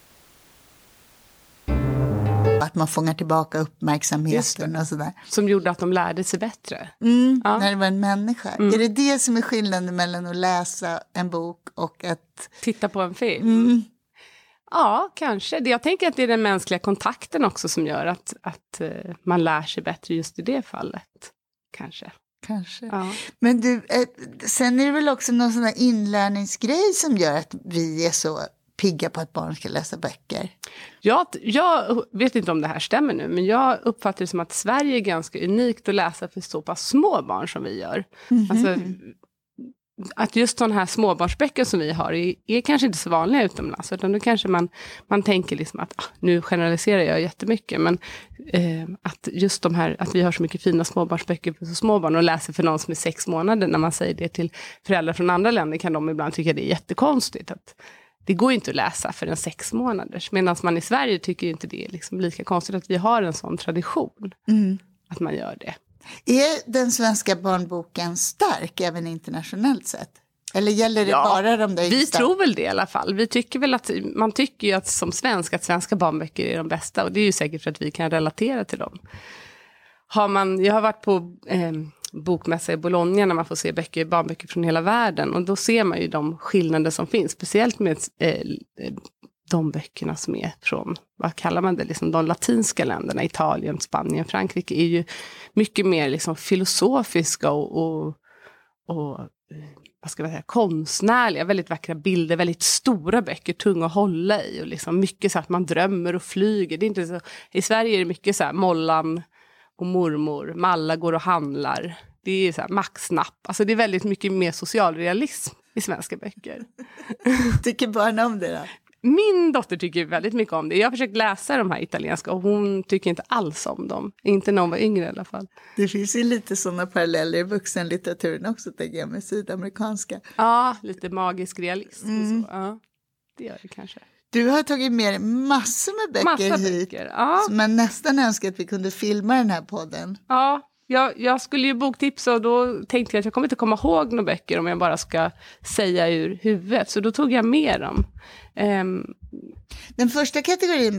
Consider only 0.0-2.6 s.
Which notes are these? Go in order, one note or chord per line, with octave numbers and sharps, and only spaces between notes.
C2 D3 A3 D4
C3
G#2
F2
A4 C#5